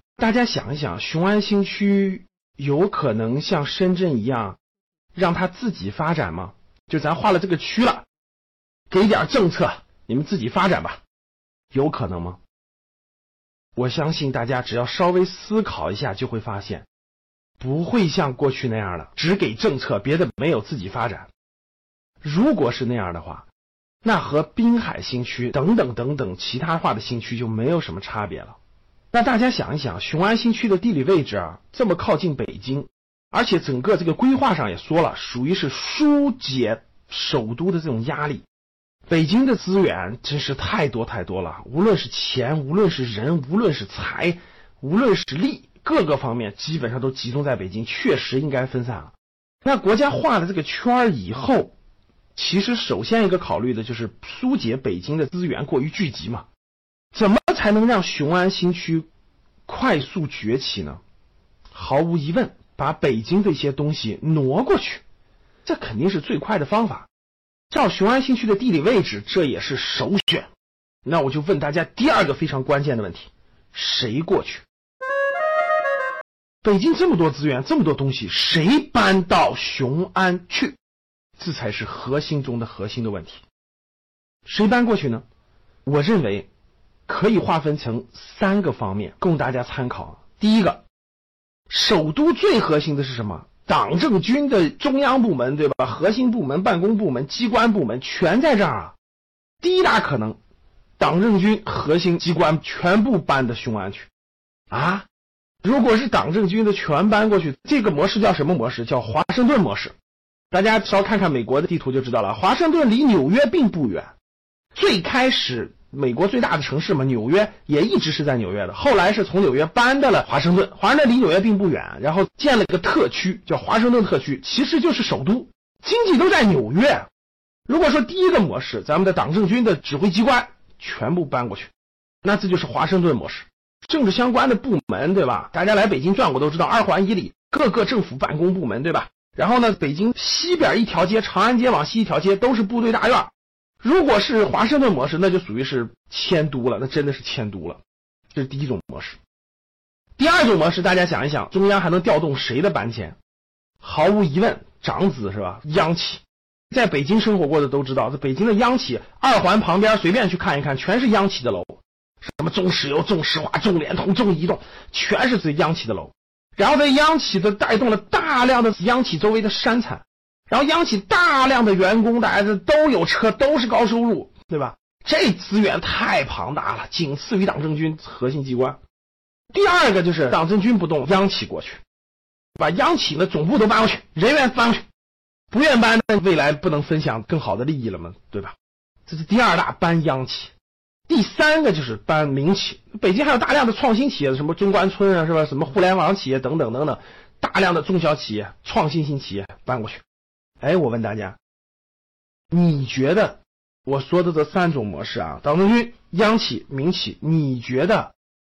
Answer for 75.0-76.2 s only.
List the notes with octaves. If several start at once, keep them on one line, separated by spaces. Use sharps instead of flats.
C5
C#5
F5
D#5
F5
D#5
C#5
C5